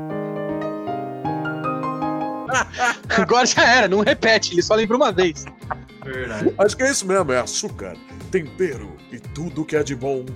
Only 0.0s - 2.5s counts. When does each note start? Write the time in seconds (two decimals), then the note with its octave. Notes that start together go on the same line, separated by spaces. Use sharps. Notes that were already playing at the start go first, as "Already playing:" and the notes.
Already playing: D#3
0.10 G#3 D5
0.36 D5
0.49 D#4
0.61 D#5
0.87 C3 F5
1.24 D#3 G#5
1.45 F6
1.64 C4 D#6
1.83 C6
2.02 D#4 G#5
2.21 G#5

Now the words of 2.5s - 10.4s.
Agora já era, não repete, ele só lembra uma vez. Verdade. Acho que é isso mesmo, é açúcar, tempero e tudo que há de bom.